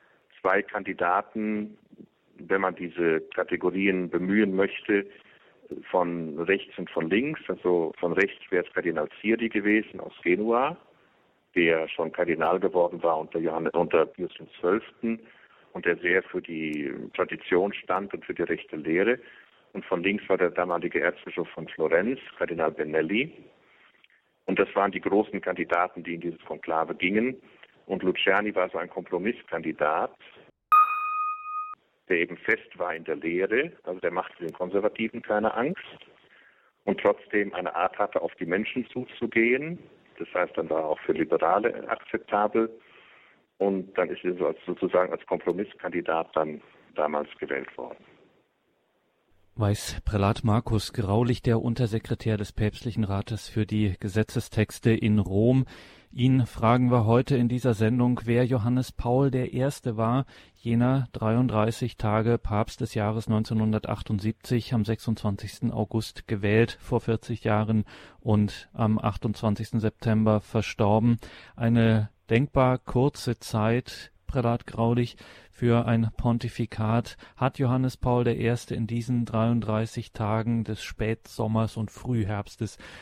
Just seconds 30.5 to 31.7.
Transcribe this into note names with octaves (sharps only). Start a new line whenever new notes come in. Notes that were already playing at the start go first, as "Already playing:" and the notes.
D#6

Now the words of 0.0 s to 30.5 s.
zwei Kandidaten, wenn man diese Kategorien bemühen möchte, von rechts und von links. Also von rechts wäre es Kardinal Zierdi gewesen aus Genua, der schon Kardinal geworden war unter, Johannes, unter Pius XII. und der sehr für die Tradition stand und für die rechte Lehre. Und von links war der damalige Erzbischof von Florenz, Kardinal Benelli. Und das waren die großen Kandidaten, die in dieses Konklave gingen. Und Luciani war so ein Kompromisskandidat,